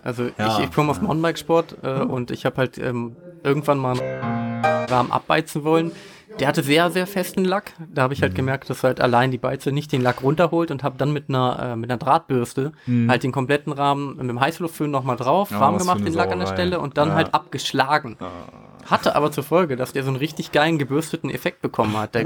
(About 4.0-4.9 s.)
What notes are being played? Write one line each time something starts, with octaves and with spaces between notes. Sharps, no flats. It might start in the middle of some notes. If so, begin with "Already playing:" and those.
Already playing: C2 C5
A#2
A#3 D#5 G5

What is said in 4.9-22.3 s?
Rahmen abbeizen wollen. Der hatte sehr, sehr festen Lack. Da habe ich halt gemerkt, dass halt allein die Beize nicht den Lack runterholt und habe dann mit einer, äh, mit einer Drahtbürste halt den kompletten Rahmen mit dem Heißluftföhn nochmal drauf, Ja, warm gemacht, den Lack an der. Stelle und dann Ja. halt abgeschlagen. Hatte aber zur Folge, dass der so einen richtig geilen gebürsteten Effekt bekommen hat, der